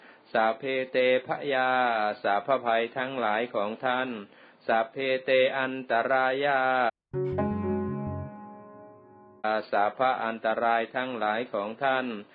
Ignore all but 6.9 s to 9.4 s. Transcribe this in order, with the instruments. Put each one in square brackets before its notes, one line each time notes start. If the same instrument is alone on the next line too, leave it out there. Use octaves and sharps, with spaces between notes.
[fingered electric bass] C#3 [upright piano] F#3
[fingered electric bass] F#2
[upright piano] G#3
[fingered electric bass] F#2
[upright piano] F#3
[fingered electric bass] G#3
C#3
F#2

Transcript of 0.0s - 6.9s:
สัพเพเตภยาสัพพภัยทั้งหลายของท่านสัพเพเตอันตรายา